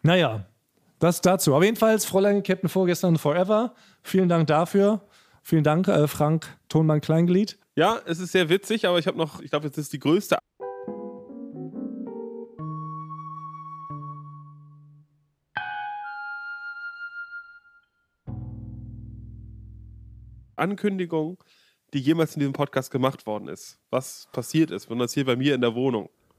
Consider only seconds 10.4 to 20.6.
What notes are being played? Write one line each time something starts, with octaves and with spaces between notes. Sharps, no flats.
G4 B4 G5
G3 G#3 B3 F4 G#4 B4
A#3 B3 C#4
D#3 C4 F#4
G3 A3 A#3 C4 D4
A#3 G4 A4 A#4
D#3 C#6
D3
F#5 G#5 G6
F6
B1 G#2 B2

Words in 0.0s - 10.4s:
Naja, das dazu. Aber jedenfalls, Fräulein Captain vorgestern Forever. Vielen Dank dafür. Vielen Dank, äh, Frank Tonmann Kleinglied. Ja, es ist sehr witzig, aber ich habe noch, ich glaube, jetzt ist die größte